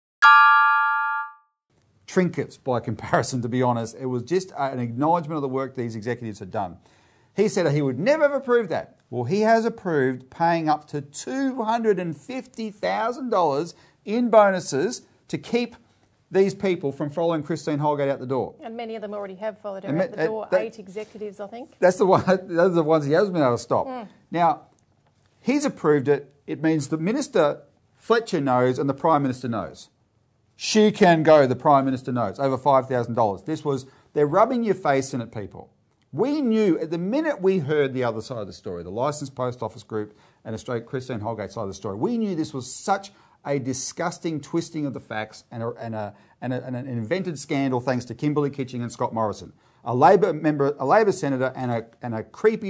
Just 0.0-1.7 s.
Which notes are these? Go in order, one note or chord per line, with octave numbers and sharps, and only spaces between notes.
A5 D6 F6 G#6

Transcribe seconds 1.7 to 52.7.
trinkets by comparison, to be honest. It was just an acknowledgement of the work these executives had done. He said he would never have approved that. Well, he has approved paying up to $250,000 in bonuses to keep these people from following Christine Holgate out the door. And many of them already have followed her and out the door, that, eight executives, I think. That's the one, those are the ones he hasn't been able to stop. Mm. Now, he's approved it. It means the Minister Fletcher knows and the Prime Minister knows. She can go, the Prime Minister knows, over $5,000. This was, they're rubbing your face in it, people. We knew at the minute we heard the other side of the story, the licensed post office group and Australia Christine Holgate side of the story, we knew this was such a disgusting twisting of the facts and, a, and, a, and, a, and, an invented scandal thanks to Kimberley Kitching and Scott Morrison, a Labor member, a Labor senator, and a, and a creepy,